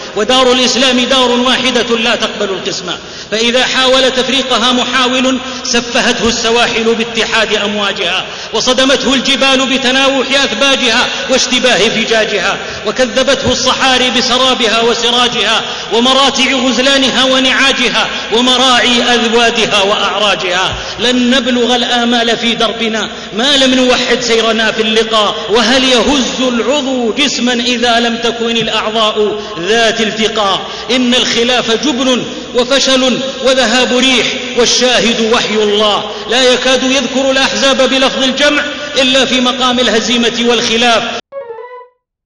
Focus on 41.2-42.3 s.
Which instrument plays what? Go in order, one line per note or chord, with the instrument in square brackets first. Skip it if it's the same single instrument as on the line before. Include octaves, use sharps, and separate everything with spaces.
[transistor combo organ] C#5
A#4
A4
B4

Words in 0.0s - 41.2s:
ودار الإسلام دار واحدة لا تقبل القسمه فإذا حاول تفريقها محاول سفهته السواحل باتحاد أمواجها وصدمته الجبال بتناوح أثباجها واشتباه فجاجها وكذبته الصحاري بسرابها وسراجها ومراتع غزلانها ونعاجها ومراعي أذوادها وأعراجها. لن نبلغ الآمال في دربنا ما لم نوحد سيرنا في اللقاء وهل يهز العضو جسما إذا لم تكن الأعضاء ذات التقاء؟ إن الخلاف جبن وفشل وذهاب ريح والشاهد وحي الله. لا يكاد يذكر الأحزاب بلفظ الجمع إلا في مقام الهزيمة والخلاف